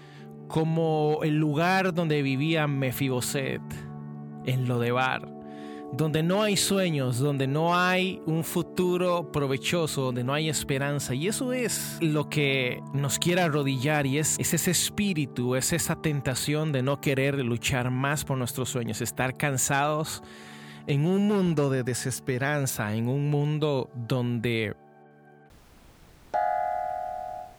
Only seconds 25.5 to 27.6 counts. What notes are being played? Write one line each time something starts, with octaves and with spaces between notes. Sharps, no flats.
D#5 F5 F#5 G#5